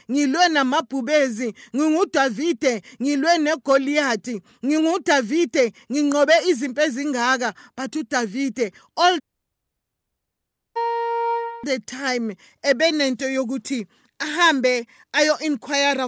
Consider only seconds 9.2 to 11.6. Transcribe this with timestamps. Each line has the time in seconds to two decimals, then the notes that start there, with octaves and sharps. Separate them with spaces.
10.76 A#4